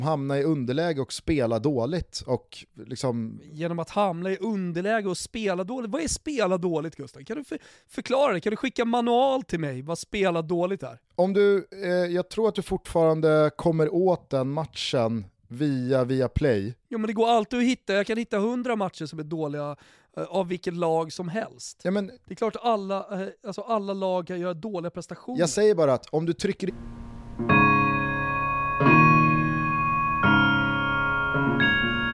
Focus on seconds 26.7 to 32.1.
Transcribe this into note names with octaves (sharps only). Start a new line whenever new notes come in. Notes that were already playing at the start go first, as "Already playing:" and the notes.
Already playing: A#2
A#2
G#2 C#3 C#6 G#6 D#7
C#3
A#2 D#3 C#6 G#6 D#7
G#2 C#3 F6 C#7 F7
C#3
A#2
G#2 G#6 C#7 F7
A#2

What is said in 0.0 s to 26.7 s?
hamna i underläge och spela dåligt och liksom Genom att hamna i underläge och spela dåligt. Vad är spela dåligt Gustav? Kan du för, förklara det? Kan du skicka manual till mig vad spela dåligt är? Om du, eh, jag tror att du fortfarande kommer åt den matchen via, via play. Jo men det går alltid att hitta, jag kan hitta hundra matcher som är dåliga eh, av vilket lag som helst. Ja, men Det är klart att alla, eh, alltså alla lag kan göra dåliga prestationer. jag säger bara att om du trycker